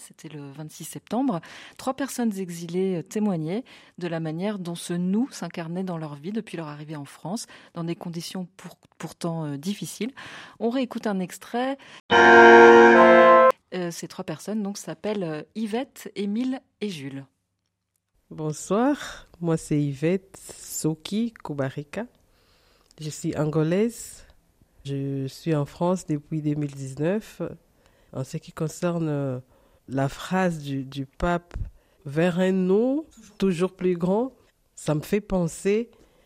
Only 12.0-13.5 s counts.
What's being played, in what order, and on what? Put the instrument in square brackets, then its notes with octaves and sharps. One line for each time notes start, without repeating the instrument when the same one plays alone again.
[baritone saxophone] F#2 [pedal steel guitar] A#3 F4 [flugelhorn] A#4
[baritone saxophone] F3 [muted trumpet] C5 [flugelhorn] E5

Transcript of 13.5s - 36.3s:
Euh, ces trois personnes donc s'appellent euh, Yvette, Émile et Jules. Bonsoir, moi c'est Yvette Soki Kubarika. Je suis angolaise. Je suis en France depuis 2019. En ce qui concerne la phrase du, pape vers un nous toujours plus grand, ça me fait penser